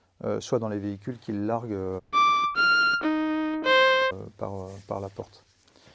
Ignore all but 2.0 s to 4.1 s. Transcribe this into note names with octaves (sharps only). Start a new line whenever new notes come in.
D6
F6
D#4
C5